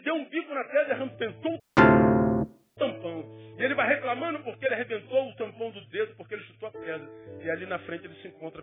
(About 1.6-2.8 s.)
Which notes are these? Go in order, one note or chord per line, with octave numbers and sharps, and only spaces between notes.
D2 A2 C3 F4 F5 A5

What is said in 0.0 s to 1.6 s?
deu um bico na pedra e arrebentou o